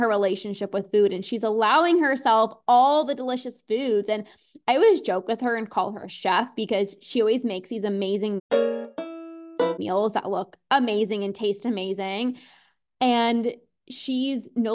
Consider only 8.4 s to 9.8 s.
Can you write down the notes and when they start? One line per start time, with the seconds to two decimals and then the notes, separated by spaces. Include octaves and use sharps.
8.51 A#3 G#4 A#4 C#5 D5
8.98 E4
9.59 F3 E4 B4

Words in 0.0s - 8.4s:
her relationship with food and she's allowing herself all the delicious foods. And I always joke with her and call her chef because she always makes these amazing